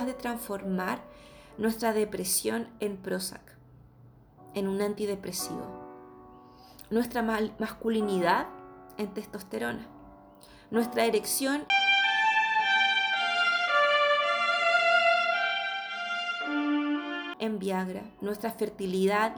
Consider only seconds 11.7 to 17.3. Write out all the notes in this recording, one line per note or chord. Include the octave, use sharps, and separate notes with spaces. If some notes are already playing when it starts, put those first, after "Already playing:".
Already playing: G5
A5
G5
F5
D5
F5
G5
F5
D4
F4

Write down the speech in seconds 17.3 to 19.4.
en Viagra, nuestra fertilidad